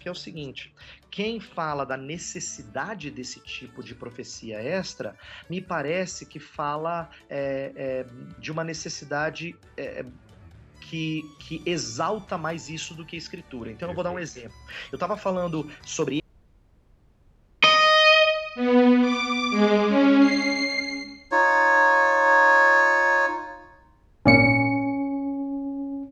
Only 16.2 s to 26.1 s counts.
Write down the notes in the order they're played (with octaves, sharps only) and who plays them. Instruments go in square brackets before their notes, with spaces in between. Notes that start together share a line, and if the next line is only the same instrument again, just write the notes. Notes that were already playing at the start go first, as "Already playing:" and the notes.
[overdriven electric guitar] D#5
[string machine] B3
D6
G#3
C#4
C7
[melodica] D#4 F4 C#5
[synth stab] G#1 A#2 C#7 [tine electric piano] C#4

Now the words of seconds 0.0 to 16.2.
que é o seguinte: quem fala da necessidade desse tipo de profecia extra, me parece que fala é, é, de uma necessidade é, que, que exalta mais isso do que a escritura. Então eu vou dar um exemplo. Eu estava falando sobre